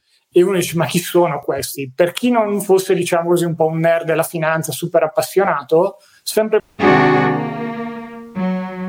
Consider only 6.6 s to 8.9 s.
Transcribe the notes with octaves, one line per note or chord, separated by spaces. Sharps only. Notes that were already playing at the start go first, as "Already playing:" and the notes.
C3 D#3 G#3 D4 F#4 G#4
A#3
F#3